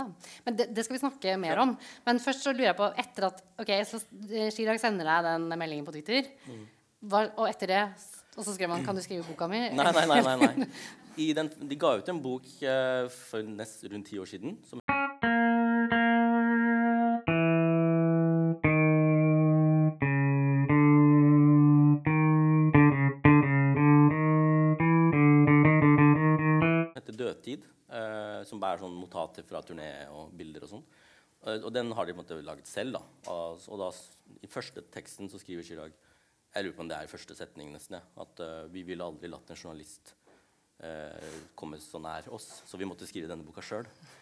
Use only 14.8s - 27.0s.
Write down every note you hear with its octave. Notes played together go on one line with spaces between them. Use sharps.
C#4
A#3
A#3
E3
D#3
C#3
D3
D#3
D3
C#3
D3
C#3
D3
D#3
E3
D3
D3
D#3
D3
D3
D#3
D#3
E3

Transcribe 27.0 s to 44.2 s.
heter 'Dødtid'. eh, som bærer sånn notater fra turné og bilder og sånn. Eh, og den har de på en måte laget selv. da. Og, da, I første teksten så skriver Chirag Jeg lurer på om det er første setning nesten. Ja, at vi ville aldri latt en journalist eh, komme så nær oss, så vi måtte skrive denne boka sjøl.